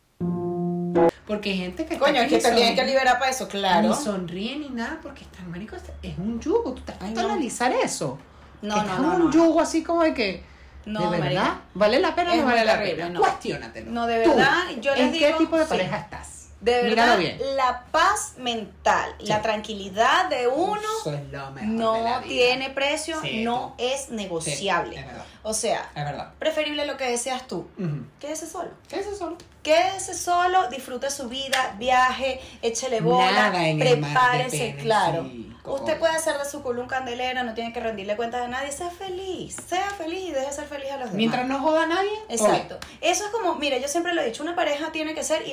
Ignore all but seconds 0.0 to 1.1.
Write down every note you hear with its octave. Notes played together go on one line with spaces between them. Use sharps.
F3
D4 F4 B4 E5 G#5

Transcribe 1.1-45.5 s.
Porque hay gente que está Coño, es que te tienen que liberar para eso, claro. Ni sonríe ni nada porque están marico, es un yugo. Tú te has Ay, puesto a no. analizar eso. No, no, estás no, en un no. yugo así como de que. No, ¿De verdad? marica. ¿Vale la pena o Es no vale la terrible, pena? no. Cuestiónatelo. No, de Tú, verdad, yo les ¿En qué digo, tipo de sí. pareja estás? De verdad, bien. la paz mental, Sí. la tranquilidad de uno Eso es lo mejor de no la vida. tiene precio, Sí, no tú. es Sí, negociable. es verdad. O sea, Es verdad. preferible lo que deseas tú. Ujú. Quédese solo. ¿Qué es eso? Quédese solo, disfrute su vida, viaje, échele bola, Nada en el mar prepárese, claro. Como- Usted puede hacer de su culo un candelera, no tiene que rendirle cuentas a nadie, sea feliz, sea feliz y deje ser feliz a los demás. Mientras no joda a nadie. Exacto. Eso es como, mira, yo siempre lo he dicho, una pareja tiene que ser, y